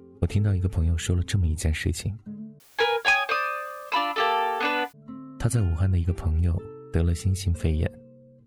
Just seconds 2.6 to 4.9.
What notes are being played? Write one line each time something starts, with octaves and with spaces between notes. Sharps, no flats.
A#4 B4 G#5
C#5 G5 G#5 D#6
C5 D5 D#6
D4 F4 B5 E6
A#3 G4 A4
B3 D4 B4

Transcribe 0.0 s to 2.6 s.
我听到一个朋友说了这么一件事情：